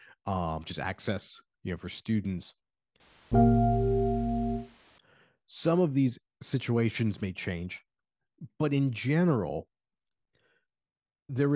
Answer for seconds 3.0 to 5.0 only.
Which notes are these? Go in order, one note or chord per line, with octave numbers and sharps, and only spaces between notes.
G1 A#2 A#3 G4 F5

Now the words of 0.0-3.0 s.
um, just access, you know, for students.